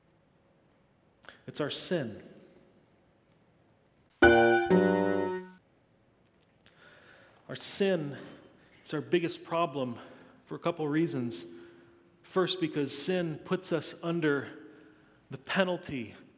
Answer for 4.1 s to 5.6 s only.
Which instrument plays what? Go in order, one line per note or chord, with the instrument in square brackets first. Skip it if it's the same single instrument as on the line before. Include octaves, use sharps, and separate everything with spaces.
[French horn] A#2 [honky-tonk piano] F4 G5 F#6
[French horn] G2 [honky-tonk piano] F#3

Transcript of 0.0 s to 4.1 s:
It's our sin.